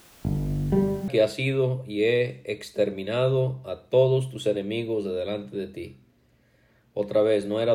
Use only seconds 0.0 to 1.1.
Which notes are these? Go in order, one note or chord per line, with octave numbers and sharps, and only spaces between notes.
G1
G3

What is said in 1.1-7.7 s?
que has ido y he exterminado a todos tus enemigos de delante de ti. Otra vez, no era